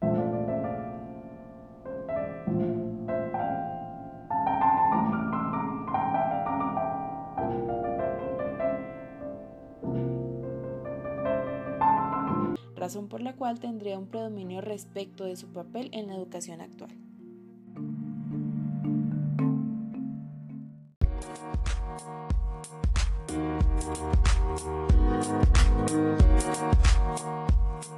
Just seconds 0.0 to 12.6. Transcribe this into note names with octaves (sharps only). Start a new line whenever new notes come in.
A#1 A#2 A3 C5 E5
D5 F5
D5
C5 E5
D5 F5
C5
E5
D5
A#1 A2 F3
C5 E5
G5
D5 F5
F5 A5
G5 A#5
A5 C6
A5 C6
A1 A2 G3 A#5 D6
D6 F6
C6 E6
A#5 D6
C6
G5 A#5
E5 G5
D5 F5
A#5 D6
A#5 D6
E5 G5
C2 A#2 G3 A#3 E5 G5
D5 F5
D5 F5
C5 E5
C5
D5
C5 E5
D5
C2 C3 F3 A#3
C5
C5
D5
D5
D5
C5 E5
D5
D5
A5 C6
C6 E6
C6 E6
A1 G2 D3 F3 C6 E6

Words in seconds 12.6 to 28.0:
razón por la cual tendría un predominio respecto de su papel en la educación actual.